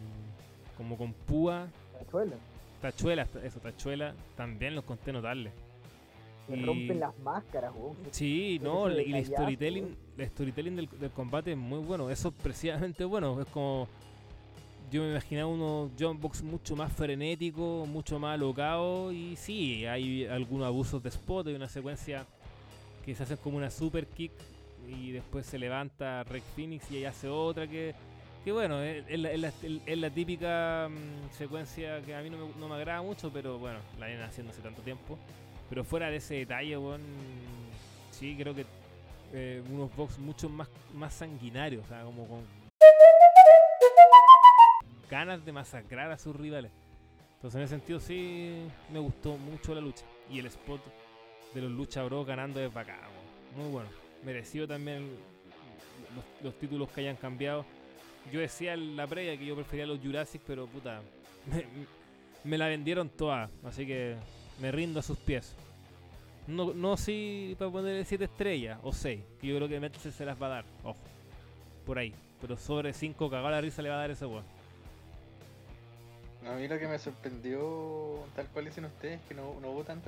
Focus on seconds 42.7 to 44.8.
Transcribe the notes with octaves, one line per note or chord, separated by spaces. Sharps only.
D#5
D#5
E5
F5
F#5
D#5
E5
B4
F5
B5
C6
B5
A#5